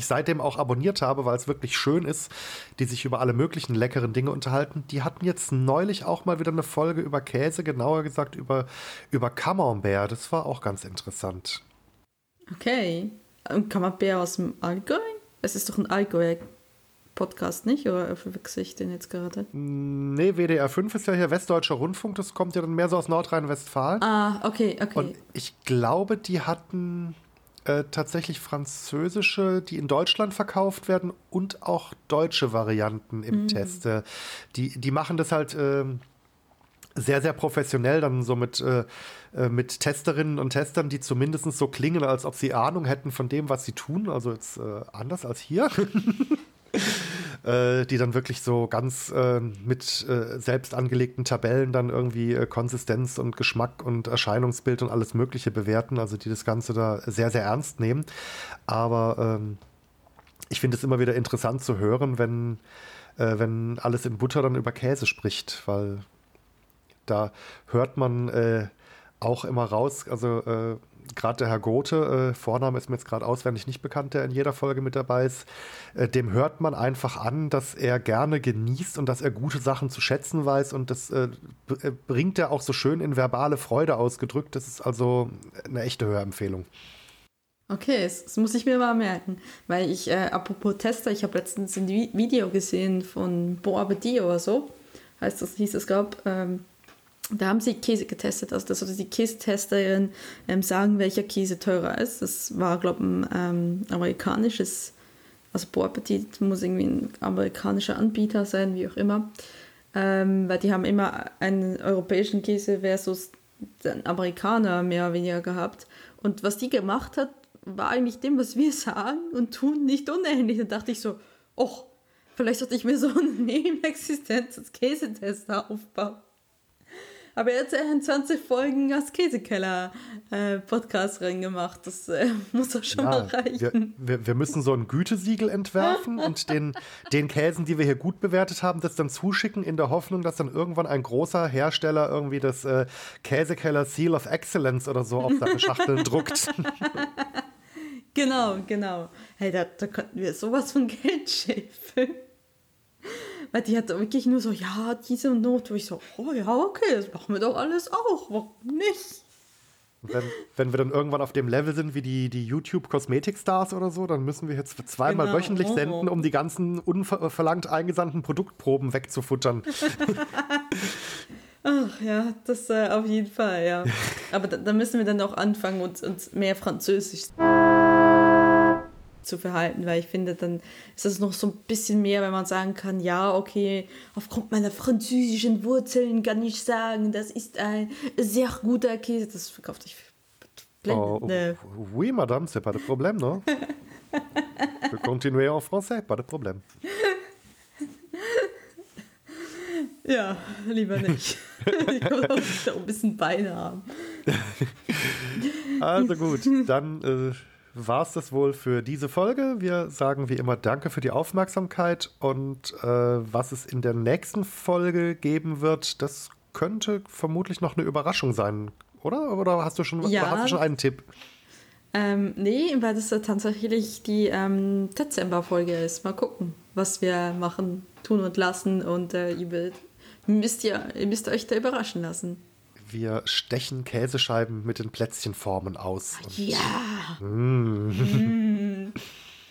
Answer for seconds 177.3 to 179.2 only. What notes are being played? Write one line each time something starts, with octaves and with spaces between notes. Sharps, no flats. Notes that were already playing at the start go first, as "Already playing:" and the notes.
G#2 C3 E4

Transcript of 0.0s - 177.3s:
ich seitdem auch abonniert habe, weil es wirklich schön ist, die sich über alle möglichen leckeren Dinge unterhalten. Die hatten jetzt neulich auch mal wieder eine Folge über Käse, genauer gesagt über, über Camembert. Das war auch ganz interessant. Okay. Und Camembert aus dem Allgäu? Es ist doch ein Allgäuer Podcast nicht, oder verwechsel ich den jetzt gerade? Nee, WDR 5 ist ja hier Westdeutscher Rundfunk, das kommt ja dann mehr so aus Nordrhein-Westfalen. Ah, okay, okay. Und ich glaube, die hatten äh, tatsächlich französische, die in Deutschland verkauft werden und auch deutsche Varianten im mhm. Test. Äh, die, die machen das halt. Äh, sehr, sehr professionell, dann so mit, äh, äh, mit Testerinnen und Testern, die zumindest so klingen, als ob sie Ahnung hätten von dem, was sie tun. Also jetzt äh, anders als hier. äh, die dann wirklich so ganz äh, mit äh, selbst angelegten Tabellen dann irgendwie äh, Konsistenz und Geschmack und Erscheinungsbild und alles Mögliche bewerten, also die das Ganze da sehr, sehr ernst nehmen. Aber ähm, ich finde es immer wieder interessant zu hören, wenn, äh, wenn alles in Butter dann über Käse spricht, weil da hört man äh, auch immer raus, also gerade der Herr Gothe, äh, Vorname ist mir jetzt gerade auswendig nicht bekannt, der in jeder Folge mit dabei ist, äh, dem hört man einfach an, dass er gerne genießt und dass er gute Sachen zu schätzen weiß und das äh, äh bringt er auch so schön in verbale Freude ausgedrückt. Das ist also eine echte Hörempfehlung. Okay, das, das muss ich mir mal merken, weil ich, äh, apropos Tester, ich habe letztens ein Video gesehen von Bo Abedi oder so, heißt das, hieß es, glaube ähm, da haben sie Käse getestet, also das sollte die Käsetesterin ähm, sagen, welcher Käse teurer ist. Das war, glaube ich, ein ähm, amerikanisches, also Bon Appetit muss irgendwie ein amerikanischer Anbieter sein, wie auch immer. Ähm, weil die haben immer einen europäischen Käse versus den Amerikaner mehr oder weniger gehabt. Und was die gemacht hat, war eigentlich dem, was wir sagen und tun, nicht unähnlich. Da dachte ich so, oh, vielleicht sollte ich mir so eine Nebenexistenz als Käsetester aufbauen. Aber jetzt in 20 Folgen als Käsekeller äh, Podcast reingemacht. Das äh, muss doch schon ja, mal reichen. Wir, wir, müssen so ein Gütesiegel entwerfen und den, den Käsen, die wir hier gut bewertet haben, das dann zuschicken in der Hoffnung, dass dann irgendwann ein großer Hersteller irgendwie das äh, Käsekeller Seal of Excellence oder so auf seine Schachteln druckt. Genau, genau. Hey, da, da könnten wir sowas von Geld schäfeln. Weil die hat wirklich nur so, ja, diese Not, wo ich so, oh ja, okay, das machen wir doch alles auch, warum nicht? Wenn, wenn wir dann irgendwann auf dem Level sind wie die, die YouTube-Kosmetik-Stars oder so, dann müssen wir jetzt zweimal genau. wöchentlich senden, um die ganzen unverlangt eingesandten Produktproben wegzufuttern. Ach ja, das äh, auf jeden Fall, ja. Aber da, da, müssen wir dann auch anfangen, uns, uns mehr Französisch